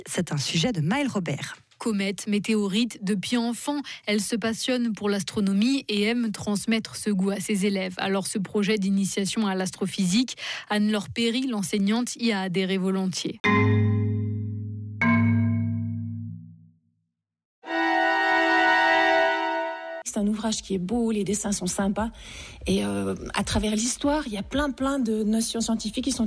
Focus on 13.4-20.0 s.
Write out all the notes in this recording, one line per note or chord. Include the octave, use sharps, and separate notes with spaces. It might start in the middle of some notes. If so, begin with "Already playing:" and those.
G#2 G3 A3 C4 G#4
G#2 E3 A#3
E4 G4 F#5 A#5